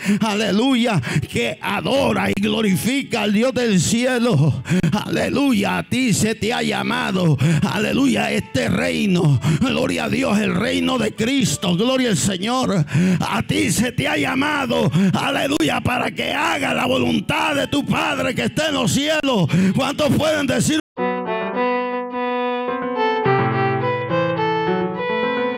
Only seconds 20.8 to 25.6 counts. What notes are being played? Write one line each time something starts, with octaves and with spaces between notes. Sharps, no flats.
F#3 B3
F#3 A3
G3
B3
B3
C4
B3
A4
C3 G4
A2
G4
B4
E3 C5
A4
F#3
F#3
B4
A3
C4
B3